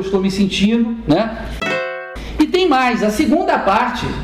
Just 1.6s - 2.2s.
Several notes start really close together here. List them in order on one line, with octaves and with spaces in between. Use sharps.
E5 F#4 C5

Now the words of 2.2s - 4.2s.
E tem mais, a segunda parte,